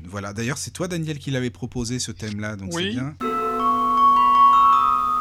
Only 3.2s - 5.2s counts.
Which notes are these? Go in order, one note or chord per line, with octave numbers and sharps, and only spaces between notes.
B3 F#4 A4 E6
C#6
C#6
B5
C#6
E6
D#6